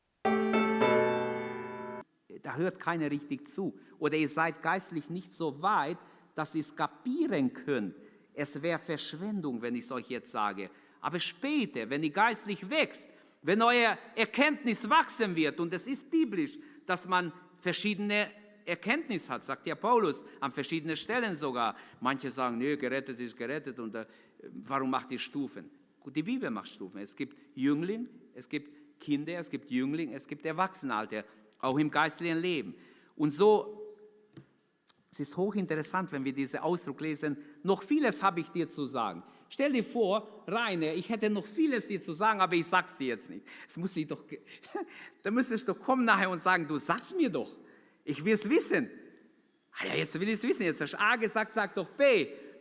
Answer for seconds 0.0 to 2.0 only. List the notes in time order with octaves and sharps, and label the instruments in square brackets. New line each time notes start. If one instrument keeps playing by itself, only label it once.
[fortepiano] A3 G4
A3 A4
B2 A4